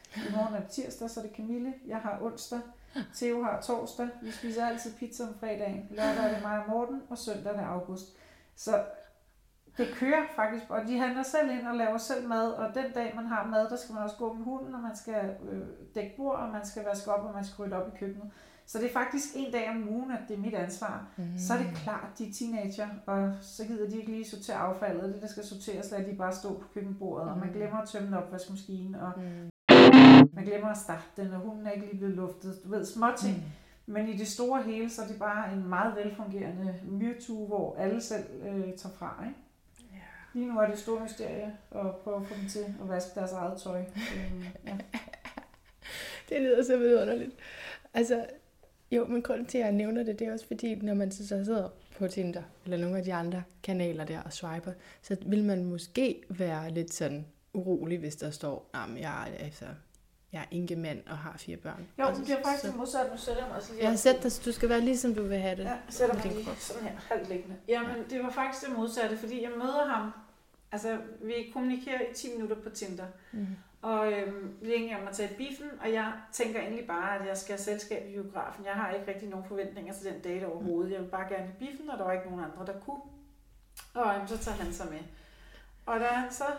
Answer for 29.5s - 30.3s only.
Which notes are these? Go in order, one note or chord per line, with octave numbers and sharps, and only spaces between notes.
C4 D4 F4 G4 B4
D3 C4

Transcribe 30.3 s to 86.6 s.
man glemmer at starte den, og hunden er ikke lige blevet luftet. Du ved, små ting. Mm. Men i det store hele, så er det bare en meget velfungerende myrtue, hvor alle selv øh, tager fra. Ikke? Ja. Lige nu er det et stort mysterie at prøve at få dem til at vaske deres eget tøj. Øhm, ja. Det lyder så vidunderligt. Altså, jo, men grunden til, at jeg nævner det, det er også fordi, når man så sidder på Tinder, eller nogle af de andre kanaler der og swiper, så vil man måske være lidt sådan urolig, hvis der står, at jeg, er, altså, jeg er enkemand og har fire børn. Jo, det bliver faktisk så, det modsatte. Nu sætter jeg mig altså lige Jeg dig, så du skal være ligesom du vil have det. Ja, jeg sætter mig Din lige krop. sådan her, halvt liggende. Jamen, det var faktisk det modsatte, fordi jeg møder ham. Altså, vi kommunikerer i 10 minutter på Tinder. Mm. Og øhm, vi er enige om at tage biffen, og jeg tænker egentlig bare, at jeg skal have selskab i biografen. Jeg har ikke rigtig nogen forventninger til den date overhovedet. Jeg vil bare gerne have biffen, og der var ikke nogen andre, der kunne. Og øhm, så tager han sig med. Og da han så...